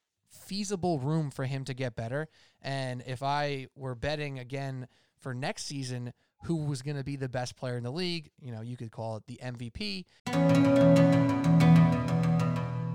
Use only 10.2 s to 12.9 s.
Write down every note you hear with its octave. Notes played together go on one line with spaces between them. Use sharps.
B3
E2 C#4
B2
C#4
B2
A3
E2
E2 B3
B2
B2
E2
E2 B3
B2
B2
E2
E2
B2
B2